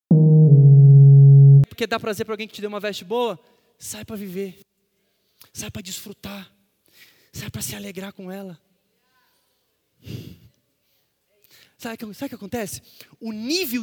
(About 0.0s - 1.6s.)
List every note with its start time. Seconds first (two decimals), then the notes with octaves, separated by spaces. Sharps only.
0.11 D#3
0.47 C#3